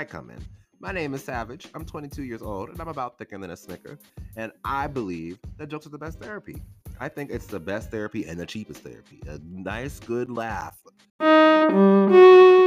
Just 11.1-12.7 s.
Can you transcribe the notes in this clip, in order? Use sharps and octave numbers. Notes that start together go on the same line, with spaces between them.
D#4
G3
F#4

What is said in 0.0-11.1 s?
come in. My name is Savage. I'm 22 years old and I'm about thicker than a snicker. And I believe that jokes are the best therapy. I think it's the best therapy and the cheapest therapy. A nice, good laugh